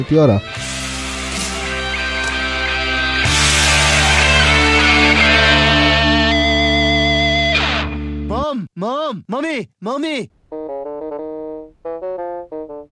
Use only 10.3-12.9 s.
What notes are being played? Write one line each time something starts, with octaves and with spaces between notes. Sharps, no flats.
D#3
C#3
D3
D#3
D3
D#3
E3
F#3
F3
D#3
D3